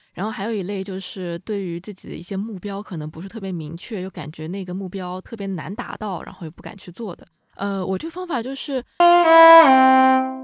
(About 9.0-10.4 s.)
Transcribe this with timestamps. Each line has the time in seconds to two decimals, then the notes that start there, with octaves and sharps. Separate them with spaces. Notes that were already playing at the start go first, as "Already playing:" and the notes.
Already playing: F4
9.25 E4
9.67 C4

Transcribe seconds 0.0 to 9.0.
然后还有一类就是对于自己的一些目标可能不是特别明确，又感觉那个目标特别难达到，然后又不敢去做的。呃，我这个方法就是。